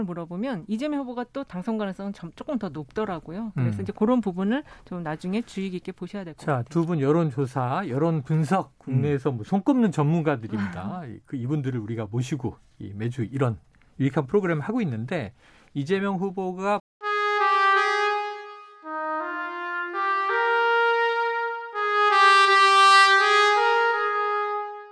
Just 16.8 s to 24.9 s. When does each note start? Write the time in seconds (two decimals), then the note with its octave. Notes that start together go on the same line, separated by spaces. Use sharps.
17.03 G#4
17.40 G4
17.76 G#4
18.85 D#4
19.20 F4
19.94 G4
20.30 A#4
21.74 G#4
22.11 G4
22.47 G4
23.20 G#4
23.57 A#4
23.93 G#4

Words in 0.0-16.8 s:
물어보면 이재명 후보가 또 당선 가능성은 점- 조금 더 높더라고요. 그래서 음. 이제 그런 부분을 좀 나중에 주의 깊게 보셔야 될것 자, 같아요. 두분 여론조사, 여론 분석, 국내에서 뭐 손꼽는 전문가들입니다. 그 이분들을 우리가 모시고 이 매주 이런 유익한 프로그램을 하고 있는데 이재명 후보가